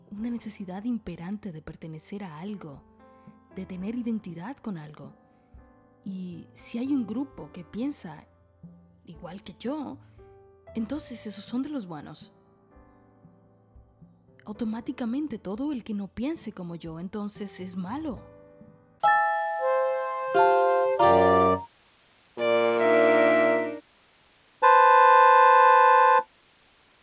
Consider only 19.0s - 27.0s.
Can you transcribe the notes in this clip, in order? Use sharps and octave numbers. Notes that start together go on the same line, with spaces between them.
E5 G#5 A6
C5
F4 G4 A5
F#2 F4 G4 D5 A#5
A#2 D5
D4 D#4 A#4 E5
B4 C5 A5